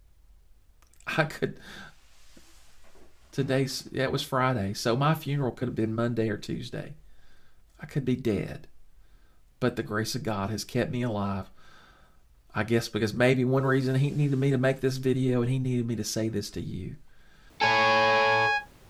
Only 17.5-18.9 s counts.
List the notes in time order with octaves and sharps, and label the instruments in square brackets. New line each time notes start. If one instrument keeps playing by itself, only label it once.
[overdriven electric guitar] A4 C#5 [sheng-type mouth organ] G#5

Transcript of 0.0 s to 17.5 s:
I could. Today's, yeah, it was Friday, so my funeral could have been Monday or Tuesday. I could be dead. But the grace of God has kept me alive. I guess because maybe one reason He needed me to make this video and He needed me to say this to you.